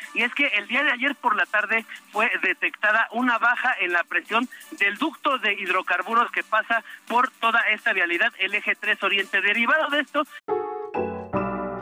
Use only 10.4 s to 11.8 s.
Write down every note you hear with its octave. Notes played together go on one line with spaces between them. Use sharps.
F#4 G#4 A4
F#2 A3 G4 B4 G#5 E7
B1 G3 D5 B5 D6 E7